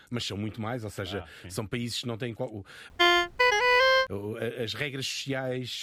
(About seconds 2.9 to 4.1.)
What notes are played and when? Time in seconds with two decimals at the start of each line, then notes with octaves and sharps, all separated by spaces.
3.00 F4
3.40 B4
3.51 G#4
3.60 B4
3.80 C5